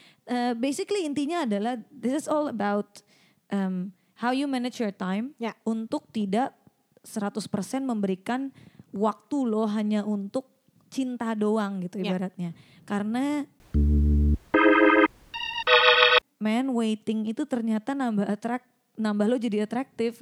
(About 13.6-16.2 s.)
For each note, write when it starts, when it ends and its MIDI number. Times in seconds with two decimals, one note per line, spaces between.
13.74 14.34 38
14.54 15.06 63
14.54 15.06 64
14.54 15.06 68
14.54 15.06 72
15.34 15.62 82
15.67 16.18 71
15.67 16.18 75
15.67 16.18 81
15.67 16.18 85
15.67 16.18 87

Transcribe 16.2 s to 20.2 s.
man waiting itu ternyata nambah attract nambah lo jadi atraktif